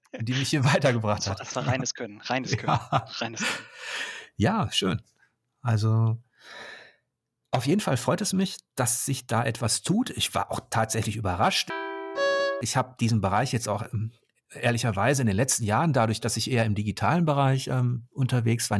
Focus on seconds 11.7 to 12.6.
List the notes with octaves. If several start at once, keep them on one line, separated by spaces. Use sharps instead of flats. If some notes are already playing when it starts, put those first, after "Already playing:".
Already playing: E4 G4
C#5